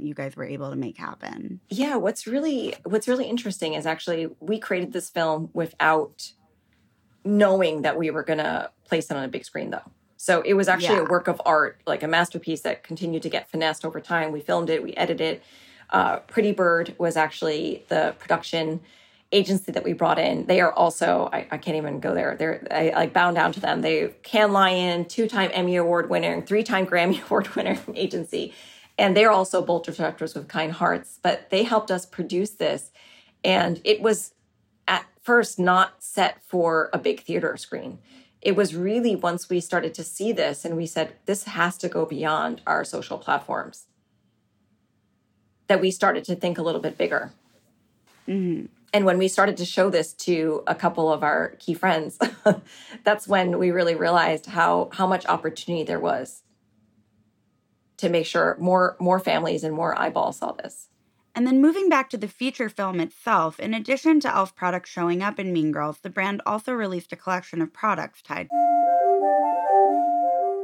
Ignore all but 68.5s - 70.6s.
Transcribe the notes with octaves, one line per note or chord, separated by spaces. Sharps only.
D4 F5
D4
C5
G4
D4 D5 G5
D4
F5 A5
C5
D5 G5
G4
D4 F5
D4
C5
G4